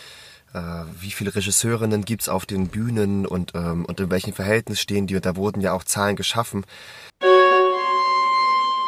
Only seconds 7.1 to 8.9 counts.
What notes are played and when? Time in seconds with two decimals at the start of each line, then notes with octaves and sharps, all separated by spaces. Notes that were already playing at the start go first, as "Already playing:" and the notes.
7.22 F#4 C#5
7.74 C6